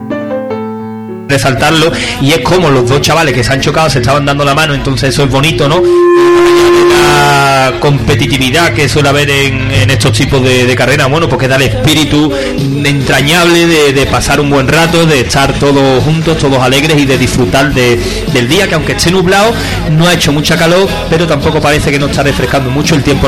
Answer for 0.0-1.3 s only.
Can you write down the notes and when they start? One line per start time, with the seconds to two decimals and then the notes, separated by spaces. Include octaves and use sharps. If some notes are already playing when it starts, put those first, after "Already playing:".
Already playing: A2 C3
0.10 D4 D5
0.21 A3
0.30 C4 C5
0.50 A2 A4
0.79 A2
1.09 F#3